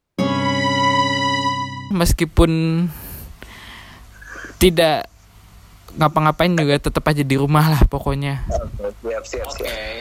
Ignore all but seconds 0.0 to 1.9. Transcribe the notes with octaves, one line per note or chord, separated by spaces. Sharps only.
G2 C3 C#4 G#4 C#5 B5